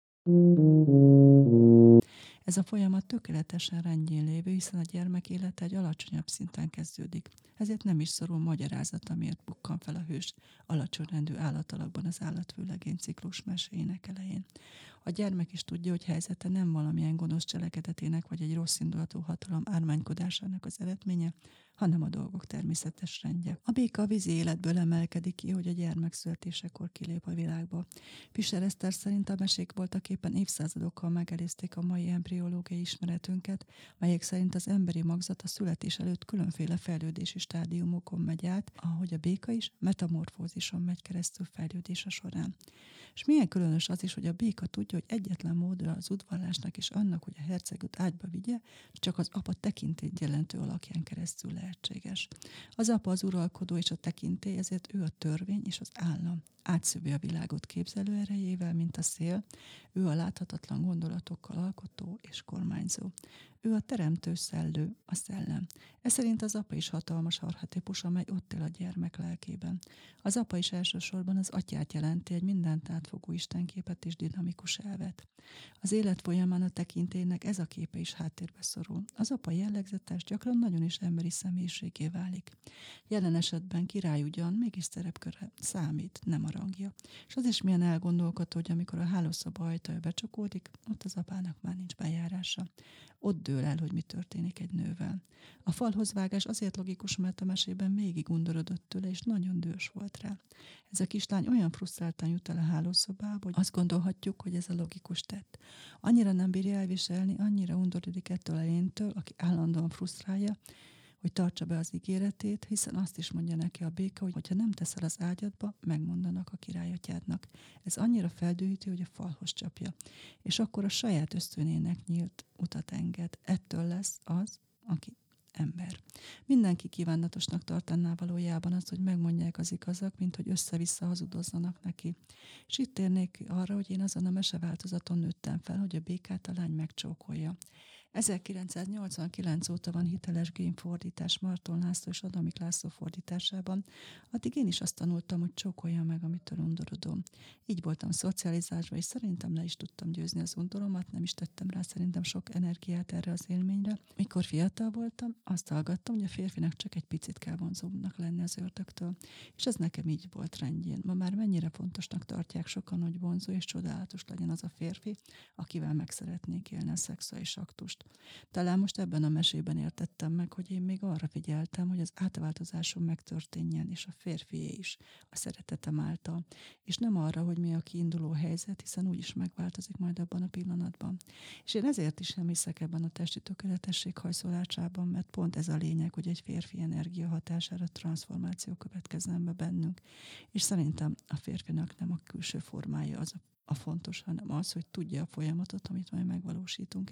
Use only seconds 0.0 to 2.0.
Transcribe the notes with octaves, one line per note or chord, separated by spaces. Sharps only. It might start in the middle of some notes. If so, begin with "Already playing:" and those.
F3
D#3
C#3
A#2